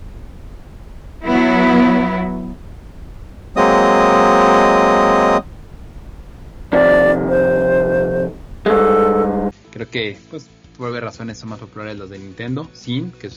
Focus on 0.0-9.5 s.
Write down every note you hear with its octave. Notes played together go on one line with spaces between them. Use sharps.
F#3 B3 E4
F#3 G#3 A#3 C4 D#5 D#6
F2 C3 D#3 D5
C5
G2 G#3 A4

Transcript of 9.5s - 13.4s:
creo que, pues, por ver razones son más populares los de Nintendo, sin que eso